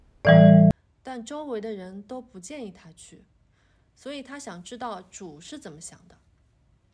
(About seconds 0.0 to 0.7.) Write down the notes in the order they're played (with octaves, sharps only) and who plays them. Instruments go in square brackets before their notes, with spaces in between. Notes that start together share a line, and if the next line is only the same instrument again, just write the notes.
[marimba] A2 E3 G3 D5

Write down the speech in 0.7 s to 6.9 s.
但周围的人都不建议他去，所以他想知道主是怎么想的。